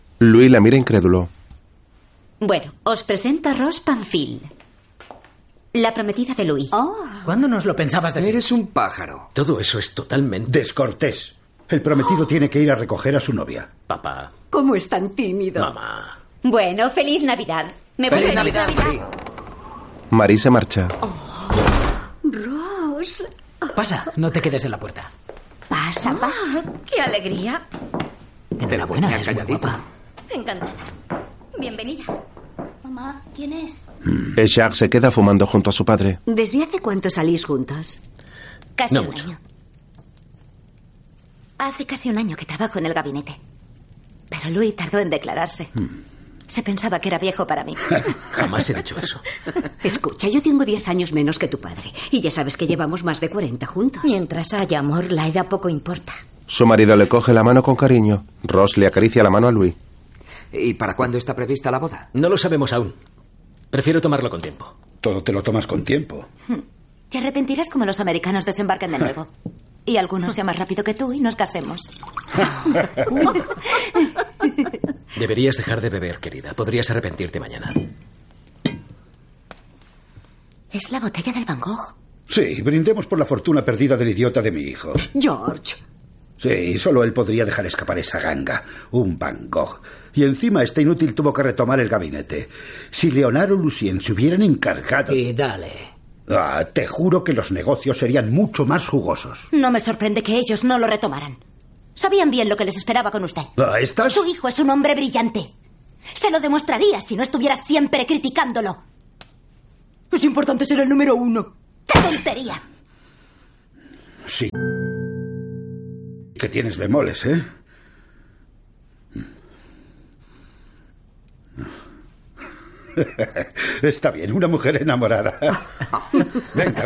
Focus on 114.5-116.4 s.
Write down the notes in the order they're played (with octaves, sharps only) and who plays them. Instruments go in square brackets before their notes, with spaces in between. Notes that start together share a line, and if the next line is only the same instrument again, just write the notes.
[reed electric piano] G2 C3 F#3 B3 A4 G6